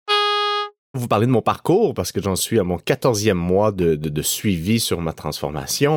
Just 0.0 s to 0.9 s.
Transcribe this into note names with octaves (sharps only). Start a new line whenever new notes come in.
G#4